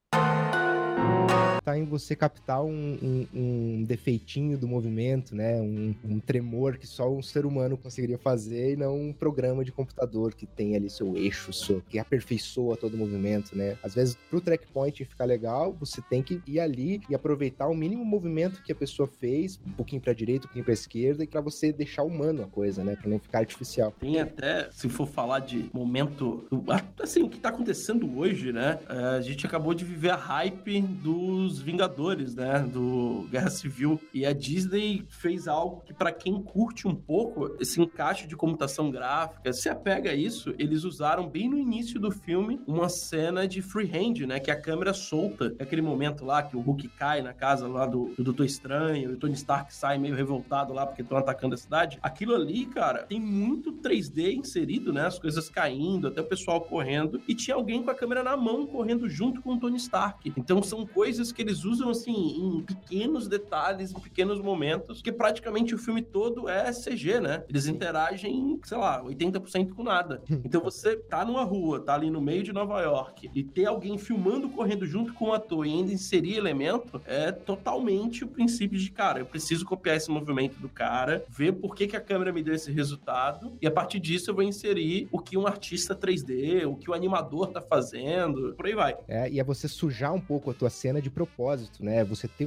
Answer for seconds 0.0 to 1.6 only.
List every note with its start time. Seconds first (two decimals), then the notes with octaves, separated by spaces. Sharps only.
0.13 D#3 A3 B3 A4 A#4 C5
0.53 F4 F#5
0.97 A#2 E3 F#3 A3 C4 A#5
1.29 B3 F#4 C#5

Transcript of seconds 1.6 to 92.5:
tá em você captar um, um, um defeitinho do movimento, né? Um, um, tremor que só um ser humano conseguiria fazer e não um programa de computador que tem ali seu eixo, seu, que aperfeiçoa todo o movimento, né? Às vezes, pro track point ficar legal, você tem que ir ali e aproveitar o mínimo movimento que a pessoa fez, um pouquinho pra direita, um pouquinho pra esquerda, e pra você deixar humano a coisa, né? Pra não ficar artificial. Tem até, se for falar de momento, assim, o que tá acontecendo hoje, né? É, a gente acabou de viver a hype dos Vingadores, né? Do Guerra Civil. E a Disney fez algo que, para quem curte um pouco esse encaixe de computação gráfica, se apega a isso, eles usaram bem no início do filme uma cena de freehand, né? Que a câmera solta. É aquele momento lá que o Hulk cai na casa lá do, do Doutor Estranho, e o Tony Stark sai meio revoltado lá porque estão atacando a cidade. Aquilo ali, cara, tem muito 3D inserido, né? As coisas caindo, até o pessoal correndo. E tinha alguém com a câmera na mão correndo junto com o Tony Stark. Então são coisas que eles usam assim em pequenos detalhes, em pequenos momentos, que praticamente o filme todo é CG, né? Eles interagem, sei lá, 80% com nada. Então você tá numa rua, tá ali no meio de Nova York e ter alguém filmando correndo junto com o ator e ainda inserir elemento é totalmente o princípio de, cara, eu preciso copiar esse movimento do cara, ver por que, que a câmera me deu esse resultado e a partir disso eu vou inserir o que um artista 3D, o que o animador tá fazendo, por aí vai. É, e é você sujar um pouco a tua cena de propósito, né? Você tem